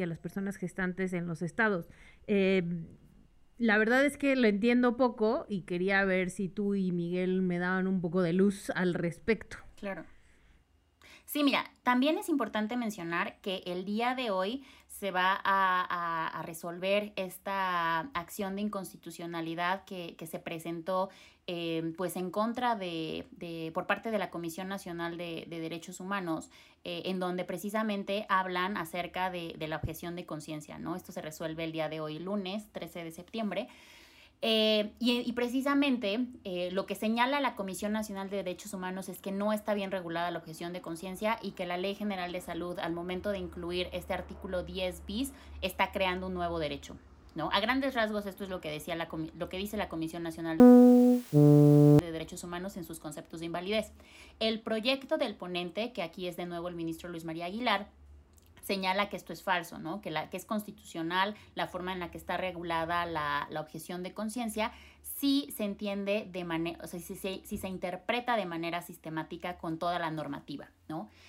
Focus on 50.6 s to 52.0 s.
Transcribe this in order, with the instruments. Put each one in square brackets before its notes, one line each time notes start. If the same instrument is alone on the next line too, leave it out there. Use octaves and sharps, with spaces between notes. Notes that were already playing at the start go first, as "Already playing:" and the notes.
Already playing: [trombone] B3
D3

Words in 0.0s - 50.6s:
y a las personas gestantes en los estados. Eh, la verdad es que lo entiendo poco y quería ver si tú y Miguel me daban un poco de luz al respecto. Claro. Sí, mira, también es importante mencionar que el día de hoy se va a, resolver esta acción de inconstitucionalidad que, que se presentó eh, pues en contra de, de, por parte de la Comisión Nacional de, de Derechos Humanos, eh, en donde precisamente hablan acerca de, de la objeción de conciencia, ¿no? Esto se resuelve el día de hoy, lunes 13 de septiembre. Eh, y, precisamente eh, lo que señala la Comisión Nacional de Derechos Humanos es que no está bien regulada la objeción de conciencia y que la Ley General de Salud, al momento de incluir este artículo 10 bis, está creando un nuevo derecho. ¿no? A grandes rasgos, esto es lo que, decía la, lo que dice la Comisión Nacional